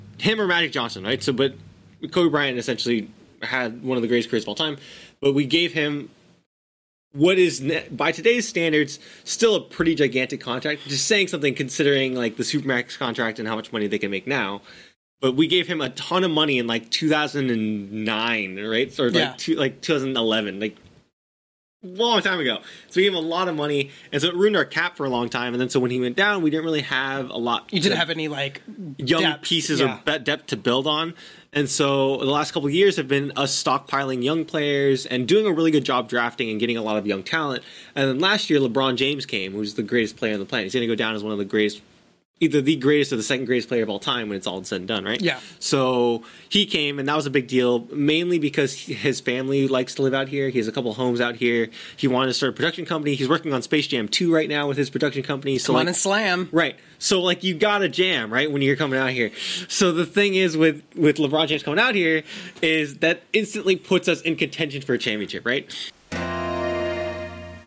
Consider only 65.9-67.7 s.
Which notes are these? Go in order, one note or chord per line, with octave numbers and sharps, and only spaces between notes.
F2 E3 A#3 C4 F4 D#5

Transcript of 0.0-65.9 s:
him or Magic Johnson, right? So, but Kobe Bryant essentially had one of the greatest careers of all time. But we gave him what is by today's standards still a pretty gigantic contract. Just saying something considering like the supermax contract and how much money they can make now. But we gave him a ton of money in like 2009, right? Or like Yeah. two, like 2011, like a long time ago. So we gave him a lot of money, and so it ruined our cap for a long time. And then so when he went down, we didn't really have a lot. You didn't have any like young depth, pieces yeah. or depth to build on. And so the last couple of years have been us stockpiling young players and doing a really good job drafting and getting a lot of young talent. And then last year, LeBron James came, who's the greatest player on the planet. He's going to go down as one of the greatest either the greatest or the second greatest player of all time when it's all said and done, right? Yeah. So he came, and that was a big deal, mainly because his family likes to live out here. He has a couple homes out here. He wanted to start a production company. He's working on Space Jam 2 right now with his production company. So Come on like, and slam. Right. So like you got to jam, right, when you're coming out here. So the thing is with with LeBron James coming out here is that instantly puts us in contention for a championship, right?